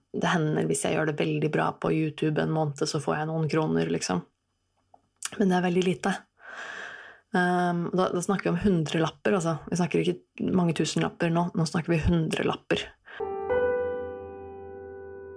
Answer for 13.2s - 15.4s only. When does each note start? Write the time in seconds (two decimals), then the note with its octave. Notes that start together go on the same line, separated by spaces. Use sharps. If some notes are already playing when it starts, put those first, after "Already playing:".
Already playing: G4 A4
13.50 B4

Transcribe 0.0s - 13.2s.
Det hender hvis jeg gjør det veldig bra på YouTube en måned, så får jeg noen kroner, liksom. Men det er veldig lite. Um, da, da, snakker vi om hundrelapper, altså. Vi snakker ikke mange tusenlapper nå, nå snakker vi hundrelapper.